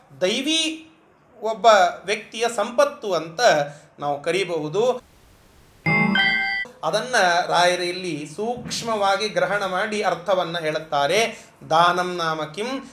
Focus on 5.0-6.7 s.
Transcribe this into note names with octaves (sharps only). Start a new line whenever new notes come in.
E3 G3 A3 C7
G5 G6 B6 G7